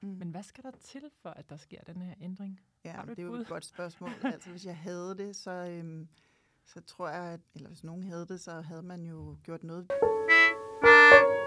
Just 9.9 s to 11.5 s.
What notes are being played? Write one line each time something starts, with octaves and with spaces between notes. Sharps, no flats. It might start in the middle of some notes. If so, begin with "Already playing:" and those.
Already playing: C#5
A4
E4
D4 A#4
C#5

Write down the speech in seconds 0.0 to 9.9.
Mm. Men hvad skal der til for, at der sker den her ændring? Ja, det er jo et godt spørgsmål. altså, hvis jeg havde det, så, øhm, så tror jeg, at, eller hvis nogen havde det, så havde man jo gjort noget